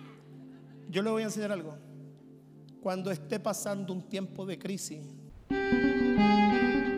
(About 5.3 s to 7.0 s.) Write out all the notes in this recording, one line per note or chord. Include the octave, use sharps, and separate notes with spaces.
C#4 G4
B3
C#4
B3
G#3 G#4
B3 G4
B3
C#4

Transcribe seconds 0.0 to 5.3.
Yo le voy a enseñar algo. Cuando esté pasando un tiempo de crisis,